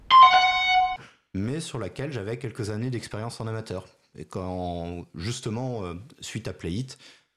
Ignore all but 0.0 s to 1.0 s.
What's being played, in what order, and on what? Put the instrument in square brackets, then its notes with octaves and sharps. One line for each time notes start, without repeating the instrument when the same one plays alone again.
[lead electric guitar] C6
F#5
F#5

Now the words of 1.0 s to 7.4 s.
mais sur laquelle j'avais quelques années d'expérience en amateur. Et quand, justement, euh, suite à Playit,